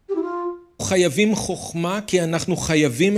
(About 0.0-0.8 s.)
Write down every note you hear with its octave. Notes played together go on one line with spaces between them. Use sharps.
G4
E4
F4